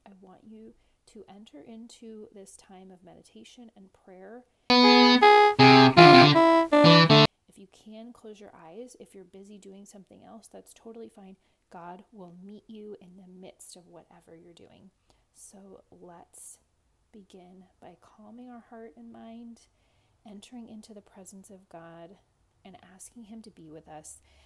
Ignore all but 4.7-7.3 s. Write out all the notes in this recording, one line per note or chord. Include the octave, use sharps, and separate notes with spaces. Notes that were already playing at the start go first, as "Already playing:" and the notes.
Already playing: B3
G#4
G#4
C3 G#4
E3 F4
D3
C3
D3
E4
D4
E3
D3 A3